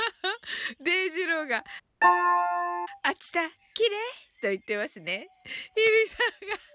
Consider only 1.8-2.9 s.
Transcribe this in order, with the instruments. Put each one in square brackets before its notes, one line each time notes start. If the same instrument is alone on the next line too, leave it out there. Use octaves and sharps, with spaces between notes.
[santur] F4 A5